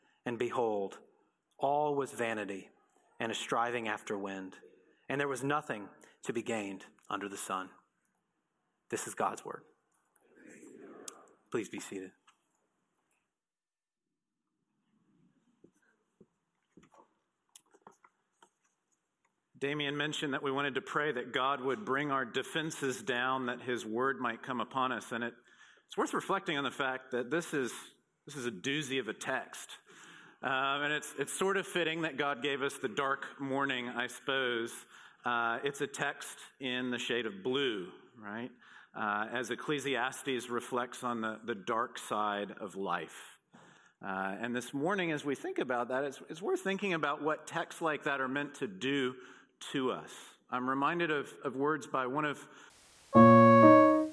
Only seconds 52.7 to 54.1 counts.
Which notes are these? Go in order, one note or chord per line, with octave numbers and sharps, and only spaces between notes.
A#2 C#5
D#4